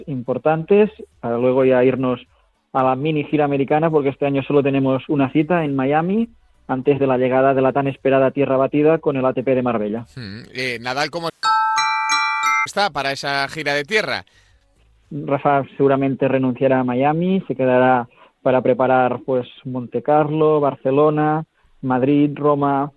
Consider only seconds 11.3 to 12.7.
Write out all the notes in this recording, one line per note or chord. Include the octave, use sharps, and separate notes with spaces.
A5 E6 G6
D6 F6 B6 D7
D6 F6 B6 D7
E6 G6 C7